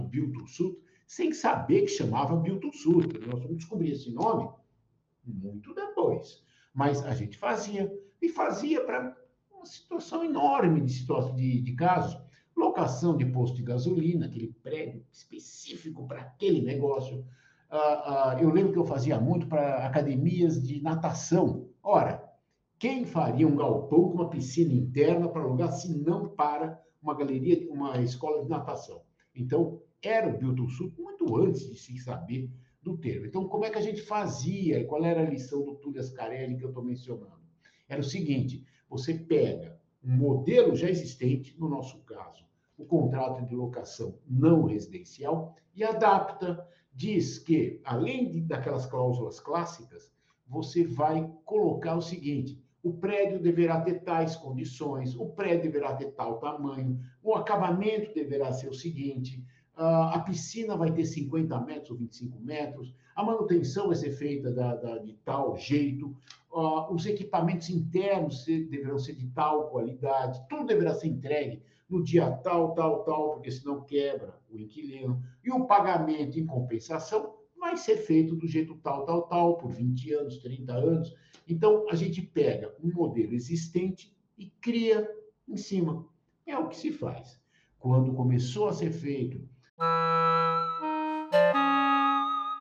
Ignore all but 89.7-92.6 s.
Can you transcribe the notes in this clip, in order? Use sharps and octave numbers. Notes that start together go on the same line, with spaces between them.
E3 E6
D#4
F3 D5
C#4 D#6